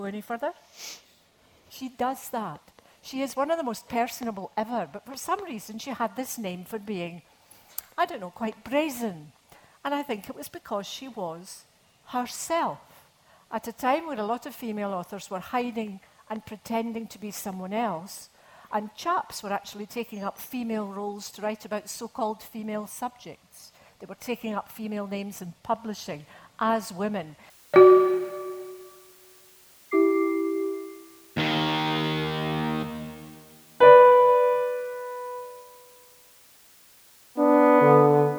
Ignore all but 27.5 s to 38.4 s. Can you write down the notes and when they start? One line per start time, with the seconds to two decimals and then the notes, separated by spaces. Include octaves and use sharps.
27.74 F#4 D5
29.91 E4 G4 D6 C7
31.37 D#2 D#3
33.80 B4 D5
37.38 B3 D4
37.82 D3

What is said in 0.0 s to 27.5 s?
any further. She does that. She is one of the most personable ever, but for some reason she had this name for being, I don't know, quite brazen. And I think it was because she was herself. At a time when a lot of female authors were hiding and pretending to be someone else, and chaps were actually taking up female roles to write about so called female subjects. They were taking up female names and publishing as women